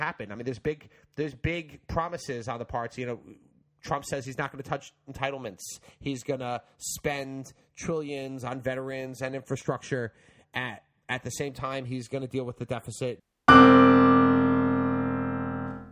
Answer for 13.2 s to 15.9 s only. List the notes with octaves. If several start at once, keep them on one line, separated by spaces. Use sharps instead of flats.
E1 C4 D6 F#6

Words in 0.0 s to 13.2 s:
happen. I mean, there's big there's big promises on the parts. You know, Trump says he's not going to touch entitlements. He's going to spend trillions on veterans and infrastructure. At at the same time, he's going to deal with the deficit